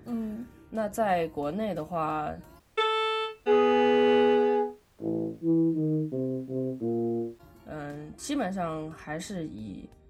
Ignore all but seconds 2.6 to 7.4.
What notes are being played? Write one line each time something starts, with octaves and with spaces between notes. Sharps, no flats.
A4
B3 G#4
A1
E3
D#3
C3
C3
A#2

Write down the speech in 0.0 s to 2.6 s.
嗯，那在国内的话，